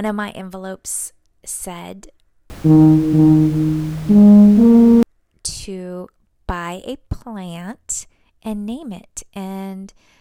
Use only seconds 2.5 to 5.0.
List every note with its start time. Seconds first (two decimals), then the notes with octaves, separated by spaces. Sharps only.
2.65 D#3
3.13 D#3
4.09 G#3
4.58 A#3